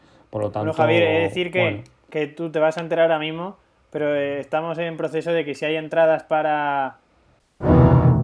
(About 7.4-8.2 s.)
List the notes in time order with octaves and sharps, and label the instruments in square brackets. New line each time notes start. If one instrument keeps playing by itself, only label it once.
[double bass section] F1 D2 B2 D#3 E3 B3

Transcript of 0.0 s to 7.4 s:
Por lo tanto, Bueno, Javier, es decir que, bueno, que tú te vas a enterar ahora mismo, pero eh, estamos en proceso de que si hay entradas para,